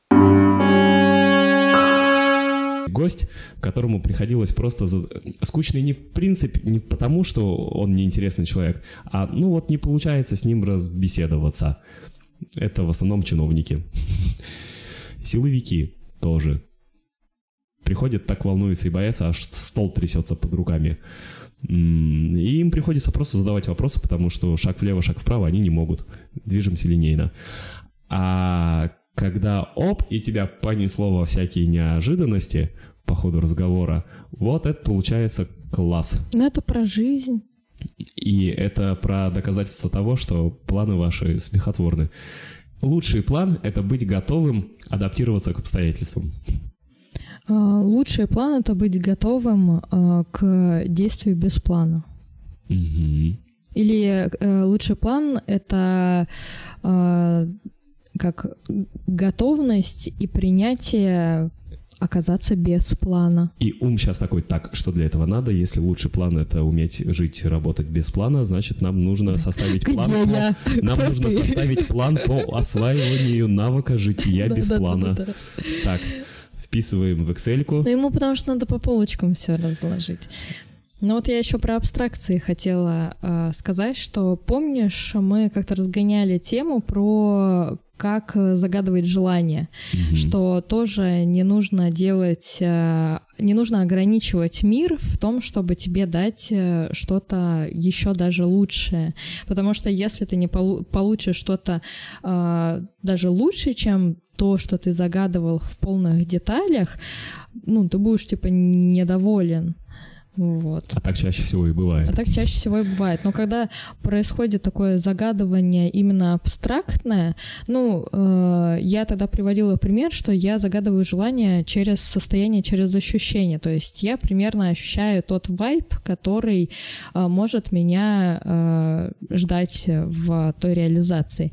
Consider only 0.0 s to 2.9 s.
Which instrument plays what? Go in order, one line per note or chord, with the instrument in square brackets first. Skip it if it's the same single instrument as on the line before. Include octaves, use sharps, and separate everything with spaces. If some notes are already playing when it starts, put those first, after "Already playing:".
[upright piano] G2
[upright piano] G3 [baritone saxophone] C#4
[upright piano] E6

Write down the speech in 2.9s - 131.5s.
гость, которому приходилось просто... за- Скучный не в принципе, не потому, что он неинтересный человек, а ну вот не получается с ним разбеседоваться. Это в основном чиновники. Силовики тоже. Приходят, так волнуются и боятся, аж стол трясется под руками. И им приходится просто задавать вопросы, потому что шаг влево, шаг вправо они не могут. Движемся линейно. А когда оп, и тебя понесло во всякие неожиданности по ходу разговора, вот это получается класс. Но это про жизнь. И это про доказательство того, что планы ваши смехотворны. Лучший план– это быть готовым адаптироваться к обстоятельствам. А, Лучший план это быть готовым а, к действию без плана. Мгм. Или э, лучший план это а, как готовность и принятие оказаться без плана. И ум сейчас такой, так, что для этого надо? Если лучший план– это уметь жить, работать без плана, значит, нам нужно составить Где план я? по... Нам Кто нужно ты? составить план по осваиванию навыка жития без плана. Так, вписываем в Excel. Ну, ему потому что надо по полочкам все разложить. Ну вот я еще про абстракции хотела э, сказать, что помнишь, мы как-то разгоняли тему про как э, загадывать желание, что тоже не нужно делать, э, не нужно ограничивать мир в том, чтобы тебе дать э, что-то еще даже лучшее, потому что если ты не полу- получишь что-то даже лучше, чем то, что ты загадывал в полных деталях, ну ты будешь типа недоволен. Вот. А так чаще всего и бывает. А так чаще всего и бывает. Но когда происходит такое загадывание именно абстрактное, ну, э, я тогда приводила пример, что я загадываю желание через состояние, через ощущение. То есть я примерно ощущаю тот вайб, который э, может меня э, ждать в той реализации.